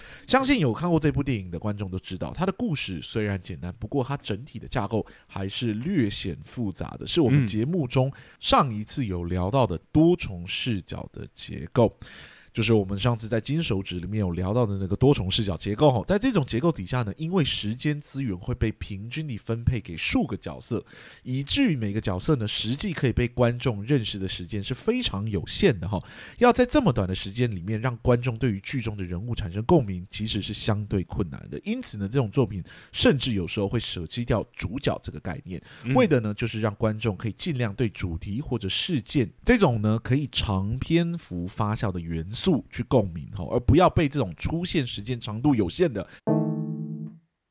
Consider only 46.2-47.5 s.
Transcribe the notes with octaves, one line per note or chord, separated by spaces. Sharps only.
D#3 E3 A3